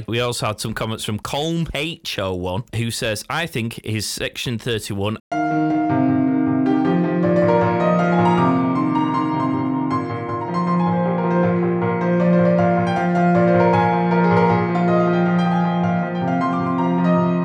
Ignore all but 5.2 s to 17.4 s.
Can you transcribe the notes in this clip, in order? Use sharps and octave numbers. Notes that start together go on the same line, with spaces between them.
D#3 F5
D#3
D#3 F5
C3
C3
D#3
C3
D#3 G4
F3 G4
F3
A#2 D5
D5
A#2
A#4
A#2 D5
F3 D#5
F3 F5
G#5
A#2
A#5
C3 D6
C3
D#3 C6
D#3 A#5
D#3 C6
C3
C6
C3
D#3
A#2 C6
A#2
A#2 C6
A#5
F3
C6
F3 C6
G#5
A#2
C5
A#2 G4
A#4
F3
C5
A#2 F4
A#2 G4
A#2 A#4
F3 C5
F3 D5
C5
A#2
D5
A#2 F5
A#2
G5
F3 F5
F3 F5
A#2 D5
C5
A#2
A#4
A#2 G#5
F3
F3 A#4
G#4
A#2
A#4
A#2 G#4
F3
F4
A#2 D#5
F5
F3
G5
F3 F5
G5
F3
G#5
F3
A#2 F5
F3
G5
C3
F5
F3 C6
D6
C3
C6
F3 A#5
F3
D#5
C3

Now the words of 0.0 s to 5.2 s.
We also had some comments from Colm H01, who says, I think his Section 31,